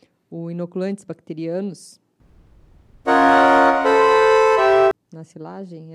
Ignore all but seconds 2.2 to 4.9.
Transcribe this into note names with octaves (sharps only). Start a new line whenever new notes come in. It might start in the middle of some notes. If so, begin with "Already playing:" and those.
C#4 F4 A#4 C#5 D#5 F#5
A4 C5 B5
G4 E5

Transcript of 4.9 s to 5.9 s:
na silagem?